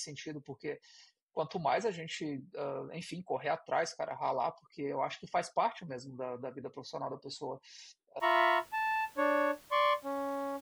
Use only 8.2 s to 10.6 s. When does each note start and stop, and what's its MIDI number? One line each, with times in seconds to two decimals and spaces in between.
8.22 8.58 65
8.22 8.58 76
8.22 8.58 82
8.22 8.58 83
8.22 8.58 85
8.73 9.04 81
9.17 9.51 62
9.17 9.51 73
9.71 9.93 74
9.71 9.93 84
9.71 9.93 85
10.04 10.56 61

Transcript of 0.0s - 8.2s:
sentido, porque quanto mais a gente, uh, enfim, correr atrás, cara, ralar, porque eu acho que faz parte mesmo da, da vida profissional da pessoa.